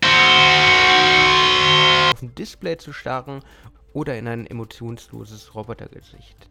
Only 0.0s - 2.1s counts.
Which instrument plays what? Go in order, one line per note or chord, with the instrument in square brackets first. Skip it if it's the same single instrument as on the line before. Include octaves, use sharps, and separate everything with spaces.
[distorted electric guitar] F#4 C5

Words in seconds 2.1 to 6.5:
auf ein Display zu starren oder in ein emotionsloses Robotergesicht.